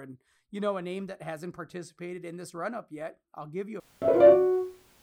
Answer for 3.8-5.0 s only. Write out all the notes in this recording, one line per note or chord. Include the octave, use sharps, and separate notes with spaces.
E5
B4
F4
D5
F#4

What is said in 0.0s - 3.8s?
And, you know, a name that hasn't participated in this run up yet, I'll give you